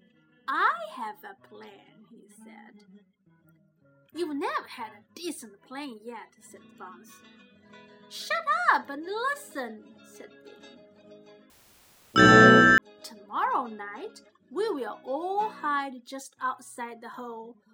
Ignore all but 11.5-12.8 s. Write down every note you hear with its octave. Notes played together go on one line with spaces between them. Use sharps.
B1 A2 E6 G6 A6